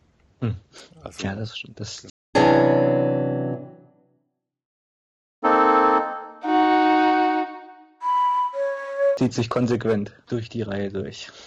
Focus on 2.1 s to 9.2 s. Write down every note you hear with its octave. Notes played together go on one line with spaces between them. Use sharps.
C3 E3 F#3 C#4 D4 G#4
A#3 C4 D#4 A4
D#4 F#4
B5
C#5